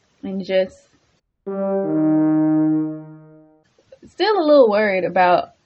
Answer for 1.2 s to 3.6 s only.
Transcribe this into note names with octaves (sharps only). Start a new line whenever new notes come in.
G3
D#3